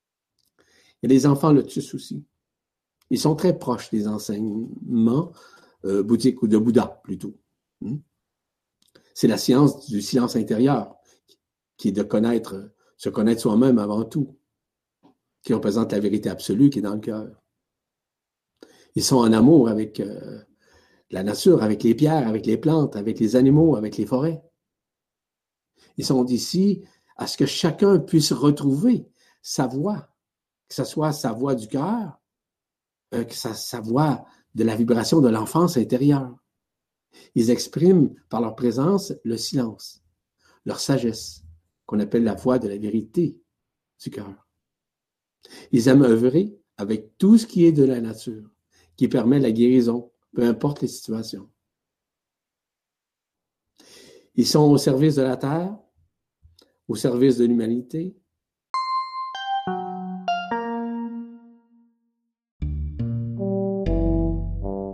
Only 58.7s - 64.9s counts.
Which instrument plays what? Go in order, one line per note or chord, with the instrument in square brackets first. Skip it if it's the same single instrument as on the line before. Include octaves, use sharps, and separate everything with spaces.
[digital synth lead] C6
G5
F#3
F5
A#3
[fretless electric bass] D2
A#2
[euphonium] G3
[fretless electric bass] F#1 [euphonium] E3
[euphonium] G2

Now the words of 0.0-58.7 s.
A les enfants lotus aussi. Ils sont très proches des enseignements euh, bouddhiques ou de Bouddha plutôt. Hmm? C'est la science du silence intérieur qui est de connaître, se connaître soi-même avant tout, qui représente la vérité absolue qui est dans le cœur. Ils sont en amour avec euh, la nature, avec les pierres, avec les plantes, avec les animaux, avec les forêts. Ils sont ici à ce que chacun puisse retrouver sa voix, que ce soit sa voix du cœur, euh, que sa voix de la vibration de l'enfance intérieure. Ils expriment par leur présence le silence, leur sagesse, qu'on appelle la voix de la vérité du cœur. Ils aiment œuvrer avec tout ce qui est de la nature, qui permet la guérison, peu importe les situations. Ils sont au service de la terre, au service de l'humanité,